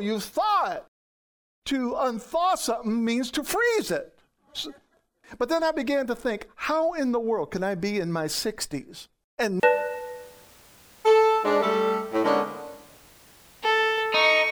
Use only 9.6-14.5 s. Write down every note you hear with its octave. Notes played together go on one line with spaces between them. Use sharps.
B4 D5 A5 F#6 A#6 E7
A4
G#2 G#3 D4
G3 A3 A4
A2
D3 G#3 A#3 B3 C#4 D4
A4
D#4 C#6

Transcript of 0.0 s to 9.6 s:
you thaw it. To unthaw something means to freeze it. But then I began to think, how in the world can I be in my 60s and